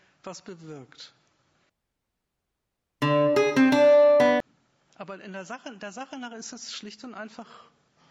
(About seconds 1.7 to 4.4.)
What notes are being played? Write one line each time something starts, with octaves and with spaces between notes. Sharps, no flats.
D3
G#4
C4
D4
B3